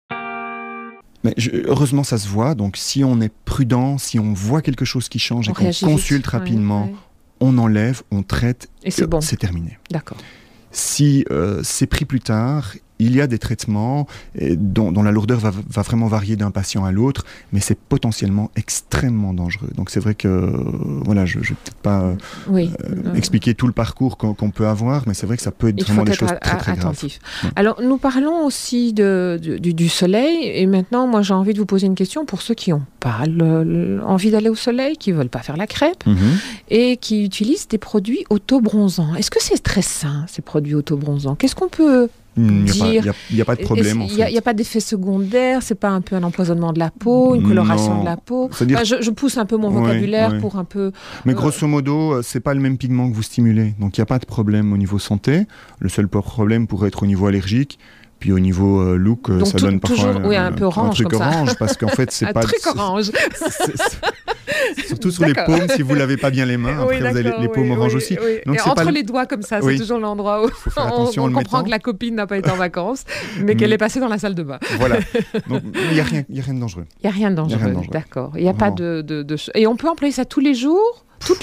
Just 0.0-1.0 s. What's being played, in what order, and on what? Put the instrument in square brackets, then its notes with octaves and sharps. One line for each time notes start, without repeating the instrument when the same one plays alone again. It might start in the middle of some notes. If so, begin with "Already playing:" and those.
[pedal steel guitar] A#3 G4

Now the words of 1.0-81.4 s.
Mais je- heureusement, ça se voit. Donc, si on est prudent, si on voit quelque chose qui change On et qu'on vite. consulte Ouais, rapidement, ouais. On enlève, on traite, Et c'est bon, c'est terminé. d'accord. Si euh, c'est pris plus tard, il y a des traitements dont, dont la lourdeur va, va vraiment varier d'un patient à l'autre, mais c'est potentiellement extrêmement dangereux. Donc, c'est vrai que, voilà, je ne vais peut-être pas euh, Oui. euh, expliquer tout le parcours qu'on peut avoir, mais c'est vrai que ça peut être Il vraiment des être choses a- très, très graves. attentif. Alors, nous parlons aussi de, de- du, du soleil. Et maintenant, moi, j'ai envie de vous poser une question pour ceux qui n'ont pas le- le- envie d'aller au soleil, qui ne veulent pas faire la crêpe Mhm. et qui utilisent des produits auto-bronzants. Est-ce que c'est très sain, ces produits auto-bronzants? Qu'est-ce qu'on peut Il n'y a, pas- a- de problème. Il n'y a, pas d'effet secondaire, c'est pas un peu un empoisonnement de la peau, une coloration Non. de la peau. Enfin, je, je pousse un peu mon vocabulaire ouais. pour un peu. Mais Euh, grosso modo, euh, c'est pas le même pigment que vous stimulez. Donc il n'y a pas de problème au niveau santé. Le seul problème pourrait être au niveau allergique. Puis au niveau euh, look, euh, Donc ça donne parfois toujours, oui, un peu orange truc comme ça. orange parce qu'en fait c'est un pas truc orange. surtout sur les paumes si vous lavez pas bien les mains. Après Oui, vous avez les, paumes oui, oranges oui, aussi. Donc, Et entre pas les doigts comme ça, c'est toujours l'endroit où on, comprend que la copine n'a pas été en vacances, mais qu'elle Mm. est passée dans la salle de bain. Voilà. Donc il n'y a a rien de dangereux. Il n'y a rien de Il y a rien dangereux, d'accord. Il n'y a pas de, de, Et on peut employer ça tous les jours Toute